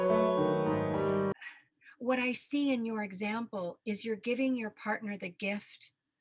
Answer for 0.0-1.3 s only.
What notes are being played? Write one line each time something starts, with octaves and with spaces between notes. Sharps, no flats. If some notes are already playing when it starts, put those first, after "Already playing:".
Already playing: F#3 B4 C#5
A3
D#3
G#2
G3